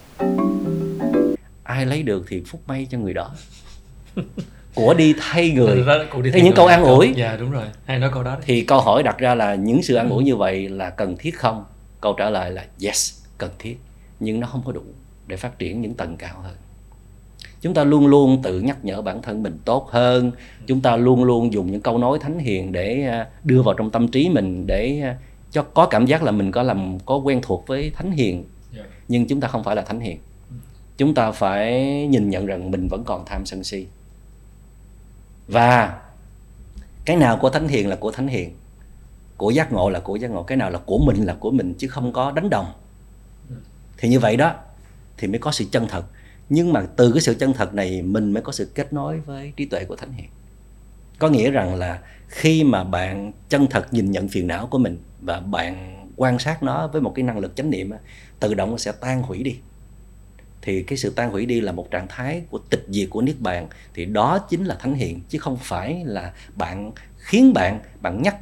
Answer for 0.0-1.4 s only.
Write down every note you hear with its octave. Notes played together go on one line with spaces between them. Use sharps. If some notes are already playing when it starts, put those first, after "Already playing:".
F#3 B3 C#4 G4 C#5 G5
G3 D4 E4 C#5 C#6
E3 G4
G4
A#3 B3 D4 C#5 E5
D4 E4 F4 G4 B4 D5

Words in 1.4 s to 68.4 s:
ai lấy được thì phúc may cho người đó của đi thay người. Thật ra cụ đi thay những người. câu an ủi. dạ đúng rồi. Hay nói câu đó đấy. thì câu hỏi đặt ra là những sự an ủi như vậy là cần thiết không? Câu trả lời là yes cần thiết. Nhưng nó không có đủ để phát triển những tầng cao hơn. Chúng ta luôn luôn tự nhắc nhở bản thân mình tốt hơn. Chúng ta luôn luôn dùng những câu nói thánh hiền để à, đưa vào trong tâm trí mình để à, cho có cảm giác là mình có làm có quen thuộc với thánh hiền. Dạ. nhưng chúng ta không phải là thánh hiền. Chúng ta phải nhìn nhận rằng mình vẫn còn tham sân si và cái nào của thánh hiền là của thánh hiền, của giác ngộ là của giác ngộ, cái nào là của mình là của mình chứ không có đánh đồng. Thì như vậy đó, thì mới có sự chân thật. Nhưng mà từ cái sự chân thật này mình mới có sự kết nối với trí tuệ của thánh hiền. Có nghĩa rằng là khi mà bạn chân thật nhìn nhận phiền não của mình và bạn quan sát nó với một cái năng lực chánh niệm tự động sẽ tan hủy đi thì cái sự tan hủy đi là một trạng thái của tịch diệt của niết bàn. Thì đó chính là thánh hiện chứ không phải là bạn khiến bạn bạn nhắc